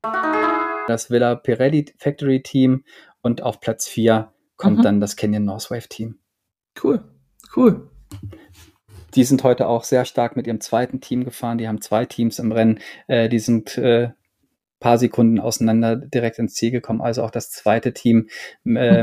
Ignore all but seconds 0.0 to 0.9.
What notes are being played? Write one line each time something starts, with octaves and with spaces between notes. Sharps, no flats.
A3
F#4
D#4
G#4
E4